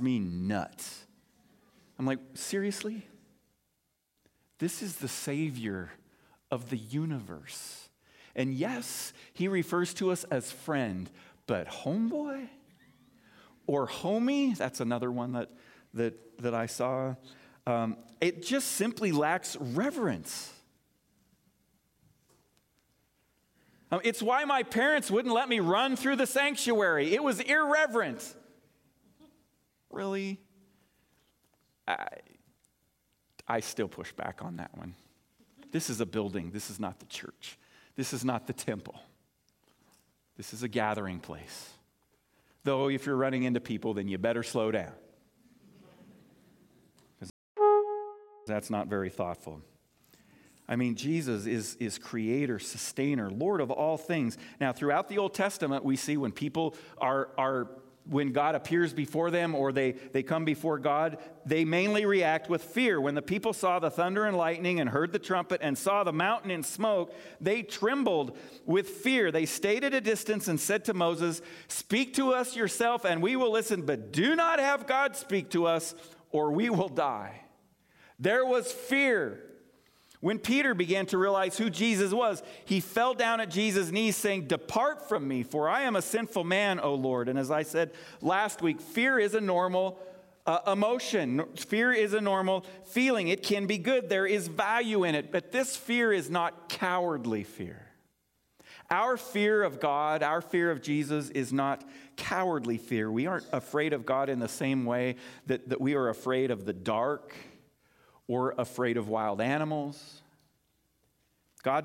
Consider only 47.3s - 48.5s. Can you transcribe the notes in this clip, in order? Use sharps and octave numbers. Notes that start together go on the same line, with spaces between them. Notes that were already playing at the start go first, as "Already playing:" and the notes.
G#4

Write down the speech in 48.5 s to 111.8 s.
that's not very thoughtful. I mean, Jesus is, is creator, sustainer, Lord of all things. Now, throughout the Old Testament, we see when people are, are when God appears before them or they, they come before God, they mainly react with fear. When the people saw the thunder and lightning and heard the trumpet and saw the mountain in smoke, they trembled with fear. They stayed at a distance and said to Moses, Speak to us yourself and we will listen, but do not have God speak to us or we will die. There was fear when Peter began to realize who Jesus was, he fell down at Jesus' knees, saying, Depart from me, for I am a sinful man, O Lord. And as I said last week, fear is a normal uh, emotion. Fear is a normal feeling. It can be good, there is value in it, but this fear is not cowardly fear. Our fear of God, our fear of Jesus is not cowardly fear. We aren't afraid of God in the same way that, that we are afraid of the dark or afraid of wild animals. God